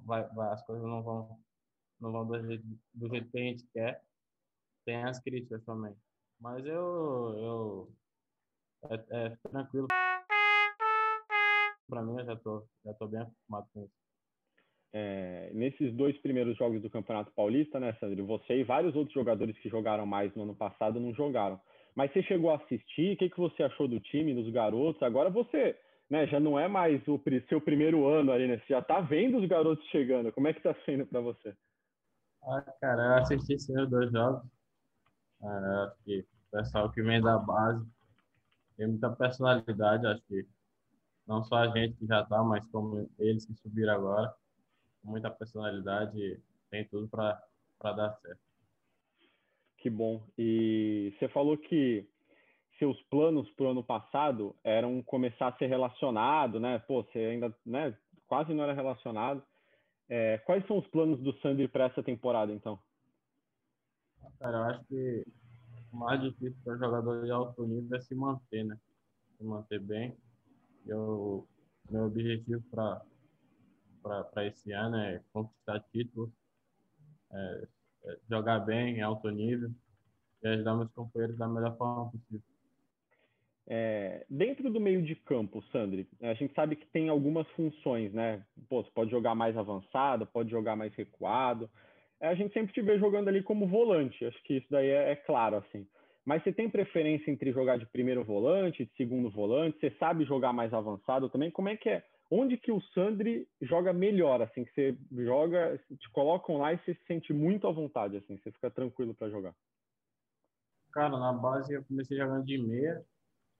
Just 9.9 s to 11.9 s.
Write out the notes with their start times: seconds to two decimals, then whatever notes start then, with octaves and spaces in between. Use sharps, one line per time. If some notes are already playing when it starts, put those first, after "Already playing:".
Already playing: F#4
10.31 G#4
10.81 A4
11.31 G#4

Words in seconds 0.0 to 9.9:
vai, vai, as coisas não vão, não vão do jeito, do jeito que a gente quer, tem as críticas também. Mas eu, eu é, é tranquilo